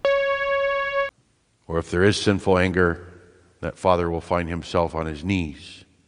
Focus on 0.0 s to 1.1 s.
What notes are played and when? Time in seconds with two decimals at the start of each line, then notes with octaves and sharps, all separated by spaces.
0.05 C#5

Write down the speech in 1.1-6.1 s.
Or if there is sinful anger, that father will find himself on his knees